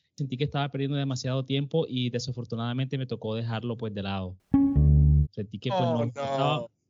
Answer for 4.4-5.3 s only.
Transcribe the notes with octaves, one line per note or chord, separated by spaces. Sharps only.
C#4
D2